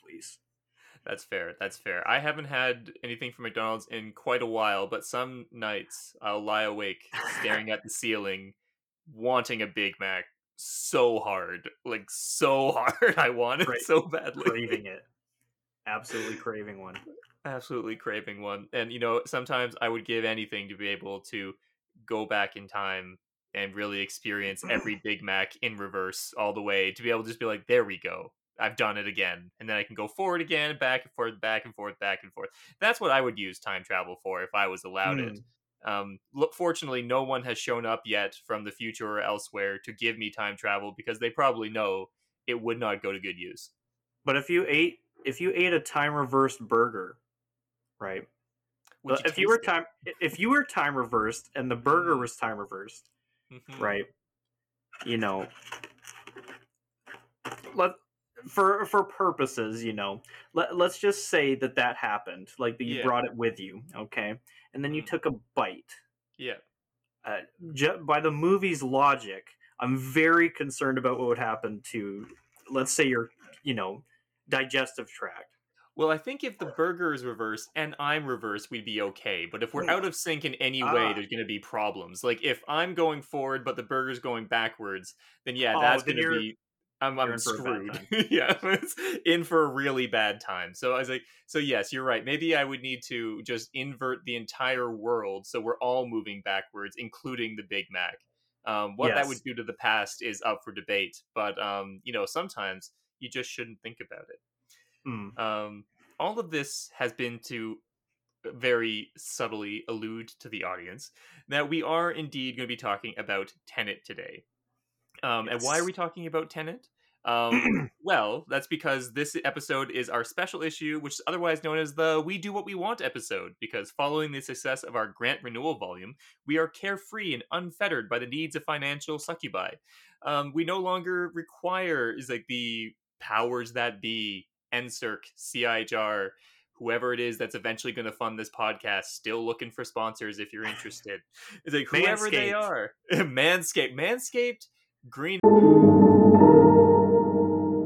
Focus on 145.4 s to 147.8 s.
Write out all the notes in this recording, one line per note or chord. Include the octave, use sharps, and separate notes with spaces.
G#3 A4 A5
D#3
G2
G2 A4 A5
G#3
A5
D#3 A#4 A#5